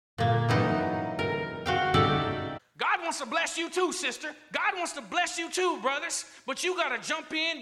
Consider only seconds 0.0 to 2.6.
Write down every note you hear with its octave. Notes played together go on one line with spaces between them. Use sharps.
A#2 A#3
E3 F#3 D#4
A#4
F#4 F5 G5
D#4 G4 A4 D5 E5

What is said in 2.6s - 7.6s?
God wants to bless you too, sister. God wants to bless you too, brothers. But you got to jump in.